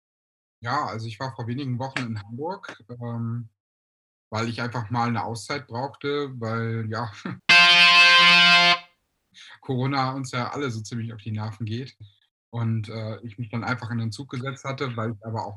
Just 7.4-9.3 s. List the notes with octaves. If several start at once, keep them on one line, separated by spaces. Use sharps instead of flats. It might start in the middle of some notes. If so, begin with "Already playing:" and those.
F4 C5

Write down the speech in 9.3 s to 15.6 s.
Corona uns ja alle so ziemlich auf die Nerven geht. Und äh, ich mich dann einfach in den Zug gesetzt hatte, weil ich aber auch